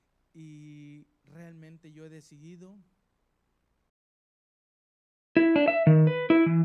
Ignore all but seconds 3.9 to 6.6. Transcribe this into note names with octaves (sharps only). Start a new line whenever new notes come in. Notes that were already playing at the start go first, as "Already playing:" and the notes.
E4
D4
E5
D#3
B4
E4
E3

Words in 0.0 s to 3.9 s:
y realmente yo he decidido